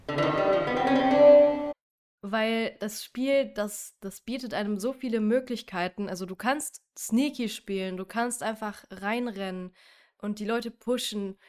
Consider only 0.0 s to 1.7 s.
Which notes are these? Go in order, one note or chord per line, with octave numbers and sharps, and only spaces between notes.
D3
E3
D#3
G3
F3
B3
C4
C#4
C4
D4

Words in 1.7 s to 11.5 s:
Weil das Spiel, das, das bietet einem so viele Möglichkeiten. Also du kannst sneaky spielen, du kannst einfach reinrennen und die Leute pushen.